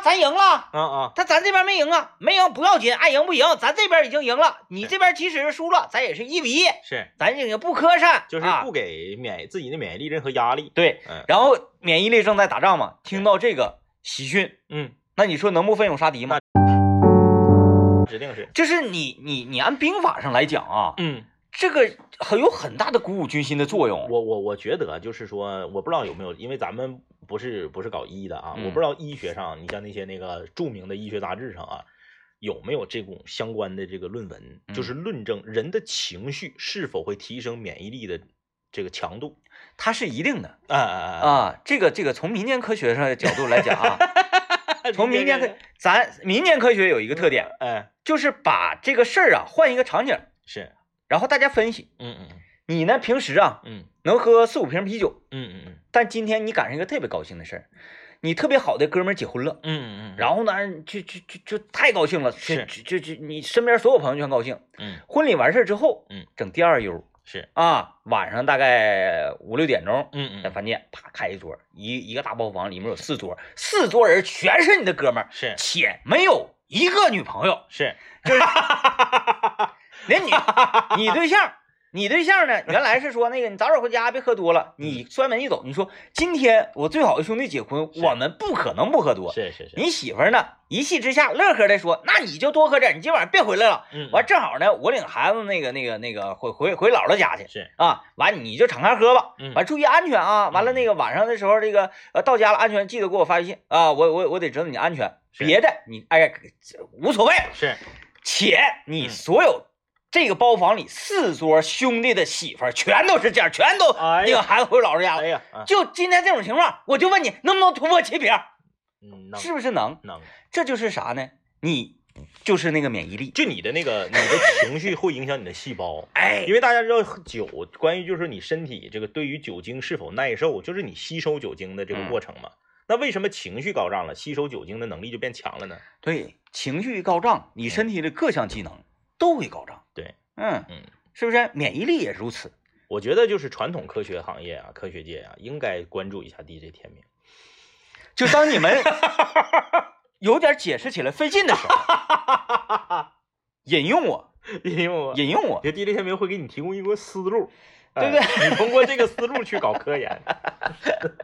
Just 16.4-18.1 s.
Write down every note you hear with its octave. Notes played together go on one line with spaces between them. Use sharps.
G2 G5
F#3 A3
G2